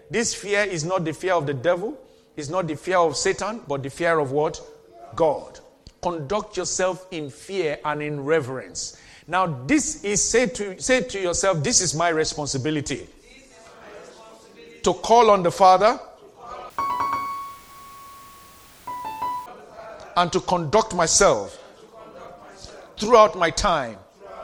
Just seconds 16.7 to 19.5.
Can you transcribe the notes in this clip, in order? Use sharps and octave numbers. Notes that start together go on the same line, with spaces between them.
C#6
B5
C#6
C#6
B5
A5
B5